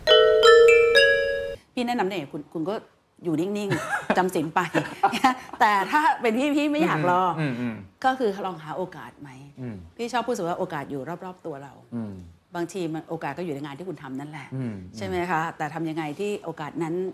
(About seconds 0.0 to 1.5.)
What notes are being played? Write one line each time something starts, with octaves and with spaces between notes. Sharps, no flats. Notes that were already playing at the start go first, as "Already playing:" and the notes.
A4 B4 D#5
A#4 E6 A6
D7 E7
C#5 G#6 F7 F#7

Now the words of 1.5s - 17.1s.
พี่แนะนำเนี่ยคุณคุณก็อยู่นิ่งๆจำศีลไปแต่ถ้าเป็นพี่พี่ไม่อยากรออมอืมก็คือลองหาโอกาสไหมอืมพี่ชอบพูดเสมอว่าโอกาสอยู่รอบๆตัวเราอืมบางทีมันโอกาสก็อยู่ในงานที่คุณทำนั่นแหละอืมใช่ไหมคะ แต่ทำยังไงที่โอกาสนั้น